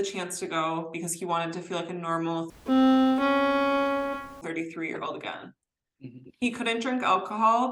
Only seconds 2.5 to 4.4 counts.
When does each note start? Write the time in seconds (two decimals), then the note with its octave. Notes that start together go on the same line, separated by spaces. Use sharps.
2.67 C4
3.20 C#4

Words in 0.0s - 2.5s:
the chance to go because he wanted to feel like a normal